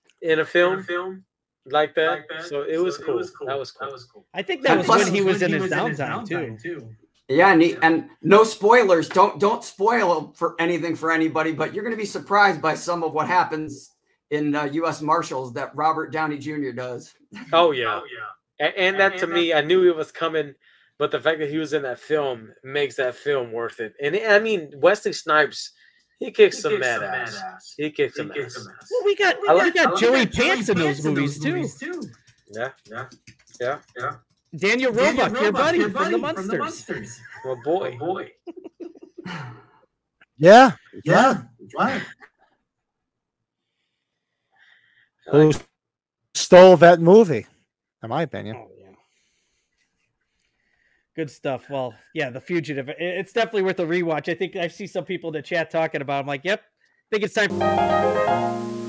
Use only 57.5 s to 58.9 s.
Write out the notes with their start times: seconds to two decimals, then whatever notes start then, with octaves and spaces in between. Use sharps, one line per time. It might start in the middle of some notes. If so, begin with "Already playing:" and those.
Already playing: G2 F3 G#3
57.61 D#5 G5
57.78 F5 G#5
57.90 D#5 G5
58.02 G#4 C5
58.15 C5 D#5
58.27 A#2 G#3 F5 G#5